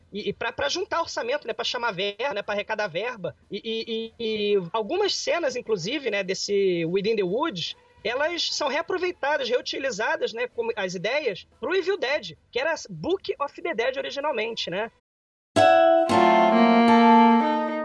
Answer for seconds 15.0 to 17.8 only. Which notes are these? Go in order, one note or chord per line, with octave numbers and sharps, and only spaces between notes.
E4 E5 F#5
F#3 A3 C4 F4
A#3
A4
D#4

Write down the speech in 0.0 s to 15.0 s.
E, e pra juntar orçamento, né? Pra chamar verba, né? Pra arrecadar verba. E- e- e algumas cenas, inclusive, né? Desse Within the Woods, elas são reaproveitadas, reutilizadas, né? Como as ideias, pro Evil Dead, que era Book of the Dead originalmente, né?